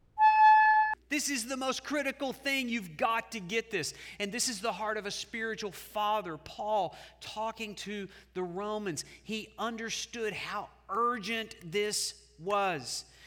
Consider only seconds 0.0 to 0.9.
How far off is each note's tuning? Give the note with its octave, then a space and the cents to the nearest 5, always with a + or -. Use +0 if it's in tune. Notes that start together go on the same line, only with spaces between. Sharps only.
A5 -35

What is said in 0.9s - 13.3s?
This is the most critical thing. You've got to get this. And this is the heart of a spiritual father, Paul, talking to the Romans. He understood how urgent this was.